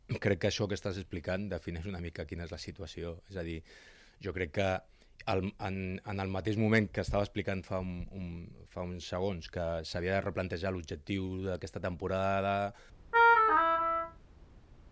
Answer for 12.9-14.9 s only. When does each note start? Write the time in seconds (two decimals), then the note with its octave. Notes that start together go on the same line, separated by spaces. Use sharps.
13.14 A#4
13.35 A4
13.50 D#4
13.57 E4
13.78 E4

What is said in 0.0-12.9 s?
crec que això que estàs explicant defineix una mica quina és la situació. És a dir, jo crec que el, en, en el mateix moment que estava explicant fa, un, un, fa uns segons que s'havia de replantejar l'objectiu d'aquesta temporada,